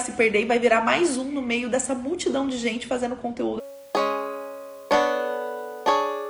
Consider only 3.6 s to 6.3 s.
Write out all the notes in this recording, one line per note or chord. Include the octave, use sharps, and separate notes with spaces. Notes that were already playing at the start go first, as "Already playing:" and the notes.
Already playing: C#4
G#3 C#4 G#4
B3 D4 A4 C#5
D4 G#4 C#5